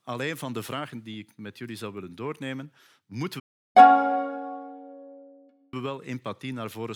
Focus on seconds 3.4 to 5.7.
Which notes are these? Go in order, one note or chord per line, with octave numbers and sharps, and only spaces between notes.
C#4 A#4 C#5 F#5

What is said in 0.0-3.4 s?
alleen van de vragen die ik met jullie zou willen doornemen. Moeten